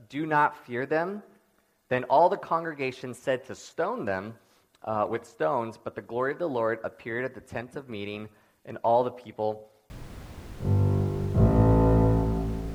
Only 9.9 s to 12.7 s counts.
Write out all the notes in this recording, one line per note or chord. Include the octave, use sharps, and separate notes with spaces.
G1
A1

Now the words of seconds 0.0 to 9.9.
Do not fear them. Then all the congregation said to stone them uh, with stones, but the glory of the Lord appeared at the tent of meeting, and all the people